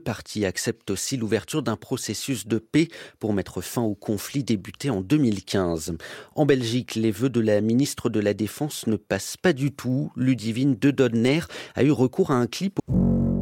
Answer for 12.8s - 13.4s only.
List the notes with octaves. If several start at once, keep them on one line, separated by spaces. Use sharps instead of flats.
F#1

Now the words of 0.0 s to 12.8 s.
parties acceptent aussi l'ouverture d'un processus de paix pour mettre fin au conflit débuté en 2015. En Belgique, les vœux de la ministre de la Défense ne passent pas du tout. Ludivine de Donner a eu recours à un clip